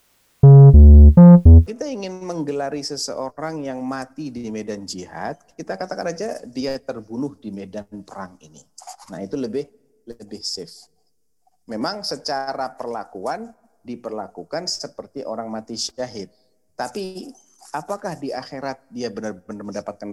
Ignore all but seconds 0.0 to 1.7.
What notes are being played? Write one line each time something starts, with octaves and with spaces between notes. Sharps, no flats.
C#3
D2
F3
E2